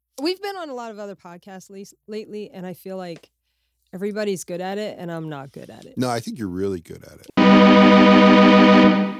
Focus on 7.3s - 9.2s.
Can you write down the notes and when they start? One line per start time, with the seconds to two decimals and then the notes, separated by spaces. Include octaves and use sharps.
7.37 G3 B3 D#4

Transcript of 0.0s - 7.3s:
we've been on a lot of other podcasts le- lately, and I feel like everybody's good at it, and I'm not good at it. No, I think you're really good at it.